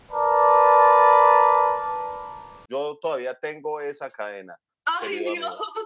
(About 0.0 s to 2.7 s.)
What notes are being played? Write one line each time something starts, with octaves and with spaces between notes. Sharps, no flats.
A#4 B4 D5 A5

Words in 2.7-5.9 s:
Yo todavía tengo esa cadena. Ay, Dios.